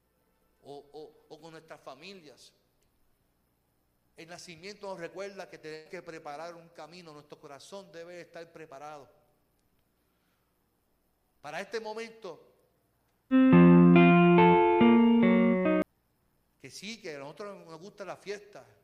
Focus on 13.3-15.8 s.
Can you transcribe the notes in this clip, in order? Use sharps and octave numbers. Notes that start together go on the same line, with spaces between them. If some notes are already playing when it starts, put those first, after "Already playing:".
Already playing: C4
F3
F4
A4
A#3
F#3
D#4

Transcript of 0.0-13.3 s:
o, con nuestras familias. El nacimiento nos recuerda que tenemos que preparar un camino, nuestro corazón debe estar preparado. Para este momento,